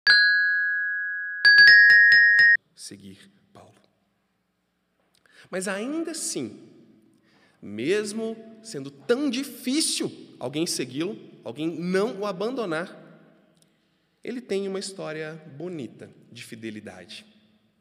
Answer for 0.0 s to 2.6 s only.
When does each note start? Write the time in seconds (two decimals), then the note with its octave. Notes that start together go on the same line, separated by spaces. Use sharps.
0.07 G#6
0.10 F#6
1.45 G#6
1.58 G#6
1.68 A#6
1.90 A#6
2.12 A#6
2.39 A#6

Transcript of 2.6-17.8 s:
seguir Paulo. Mas ainda assim, mesmo sendo tão difícil alguém segui-lo, alguém não o abandonar, ele tem uma história bonita de fidelidade,